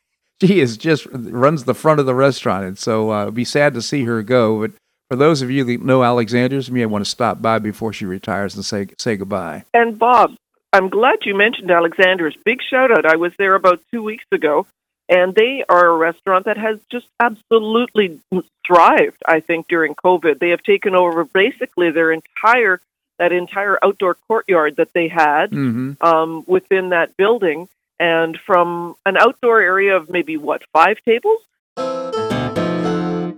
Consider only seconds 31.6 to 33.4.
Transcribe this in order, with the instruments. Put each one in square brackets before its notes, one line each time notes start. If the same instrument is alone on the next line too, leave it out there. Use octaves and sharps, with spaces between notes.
[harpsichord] E3 F3 C4
A2 A4
[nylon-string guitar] D2 B2 D3
[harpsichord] A1 B2 E3 [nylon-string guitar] F3 D#4
[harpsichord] F2 D3 F#5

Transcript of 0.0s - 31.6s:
she is just runs the front of the restaurant, and so uh, it'd be sad to see her go. But for those of you that know Alexander's, you may want to stop by before she retires and say say goodbye. And Bob, I'm glad you mentioned Alexander's. Big shout out. I was there about two weeks ago, and they are a restaurant that has just absolutely thrived, I think, during COVID. They have taken over basically their entire that entire outdoor courtyard that they had Mm-hmm. um, within that building. And from an outdoor area of maybe what five tables,